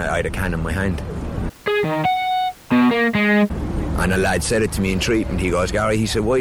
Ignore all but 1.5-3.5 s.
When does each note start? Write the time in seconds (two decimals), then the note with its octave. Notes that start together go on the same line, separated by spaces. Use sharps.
1.67 G#4
1.84 D#3
2.05 F#5
2.72 B2
2.91 A#3
3.15 G#3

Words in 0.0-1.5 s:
I had a can in my hand.